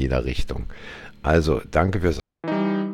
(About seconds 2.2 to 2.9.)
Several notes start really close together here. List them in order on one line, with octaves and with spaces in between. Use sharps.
E3 D#4 G3